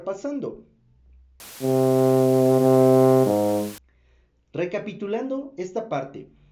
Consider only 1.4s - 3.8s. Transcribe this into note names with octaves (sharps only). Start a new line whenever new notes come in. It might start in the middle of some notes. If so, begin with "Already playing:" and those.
C3
C3
G#2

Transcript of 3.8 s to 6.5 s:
Recapitulando esta parte,